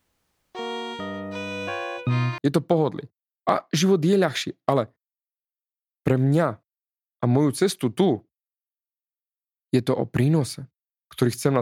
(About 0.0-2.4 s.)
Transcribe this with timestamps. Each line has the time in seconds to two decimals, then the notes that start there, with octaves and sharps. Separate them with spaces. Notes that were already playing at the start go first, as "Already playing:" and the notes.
0.55 A#3 F#4 A#4
0.99 G2 D#5
1.32 B4
1.67 F4 C#5 G5
2.07 B2 D#4 F4 D#6